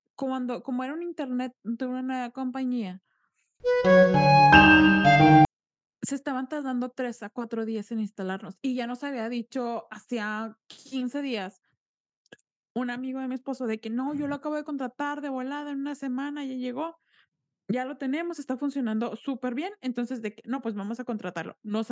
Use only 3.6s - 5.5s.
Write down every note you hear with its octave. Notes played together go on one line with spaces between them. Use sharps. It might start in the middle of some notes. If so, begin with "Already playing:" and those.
B4
F#3 C#5
D3 G#5
G3 D#4 G6 E7 F7
D3 F5
D#3 G5